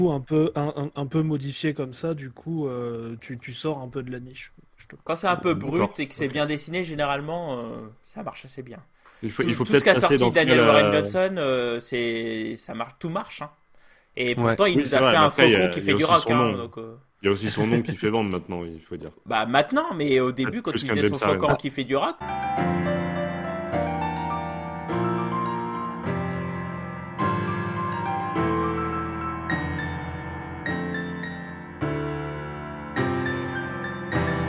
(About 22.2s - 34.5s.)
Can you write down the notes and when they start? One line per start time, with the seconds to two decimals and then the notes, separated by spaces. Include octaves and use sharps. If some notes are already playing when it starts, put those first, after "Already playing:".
Already playing: D2 C3 G3 A5
22.29 G5
22.43 G5
22.57 G1 F2 D3 F3 C4 F5
22.86 D5
23.16 D5
23.44 E5
23.72 E2 E3 A#3 D4 F5
23.87 G5
24.01 A5
24.16 A#5
24.30 D6
24.88 A#1 A#2 F3 A#3 E4
25.04 E6
25.18 D6
25.32 C6
25.46 A#5
25.75 C6
26.03 G1 F2 C3 G3
27.19 A1 G2 D3 F3 C6
27.48 D6
27.76 C6
27.92 A#5
28.06 G5
28.20 C6
28.35 E1 E2 E3 A3 E4 C6
28.49 C6
28.63 D6
28.78 E6
28.92 E6
29.21 E6
29.50 F1 E2 D3 A#6
29.79 A6
30.66 F2 D3 A3 C4 A#6
30.94 A6
31.23 A#6
31.81 D2 D3 A3 E4
32.96 G1 F2 C3 F3 C4 A#6
33.26 A6
33.55 G6
33.84 A6
34.12 F1 E2 C3 E3 G3 A#6
34.27 A6